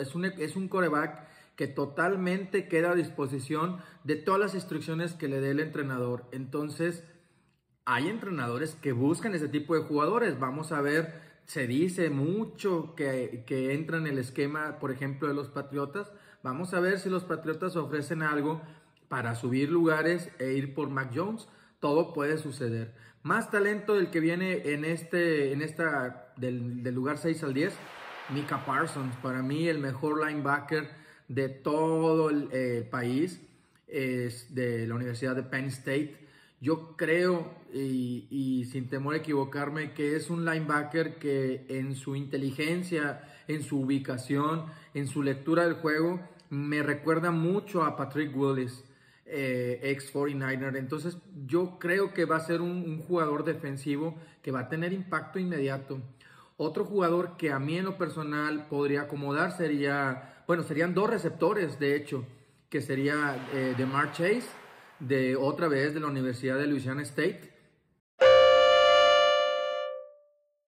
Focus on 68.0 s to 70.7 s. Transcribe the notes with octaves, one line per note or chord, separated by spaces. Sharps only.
C5 D5 F5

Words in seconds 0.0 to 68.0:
Es un, es un coreback que totalmente queda a disposición de todas las instrucciones que le dé el entrenador. Entonces, hay entrenadores que buscan ese tipo de jugadores. Vamos a ver, se dice mucho que, que entra en el esquema, por ejemplo, de los Patriotas. Vamos a ver si los Patriotas ofrecen algo para subir lugares e ir por Mac Jones. Todo puede suceder. Más talento del que viene en este, en esta, del, lugar 6 al 10. Mika Parsons, para mí el mejor linebacker de todo el eh, país, es de la Universidad de Penn State. Yo creo, y, sin temor a equivocarme, que es un linebacker que en su inteligencia, en su ubicación, en su lectura del juego, me recuerda mucho a Patrick Willis, eh, ex 49er. Entonces yo creo que va a ser un, jugador defensivo que va a tener impacto inmediato. Otro jugador que a mí en lo personal podría acomodar sería bueno, serían dos receptores, de hecho, que sería eh, de Chase, de otra vez de la Universidad de Louisiana State.